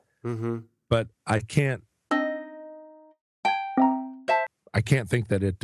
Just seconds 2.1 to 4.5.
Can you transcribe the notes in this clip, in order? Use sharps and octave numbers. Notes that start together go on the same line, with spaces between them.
C4 D4 D#4 D#5 E6
G5 A5 G#6
C4 E5 A#5
C5 E5 A5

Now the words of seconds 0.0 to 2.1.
Mm-hmm. but I can't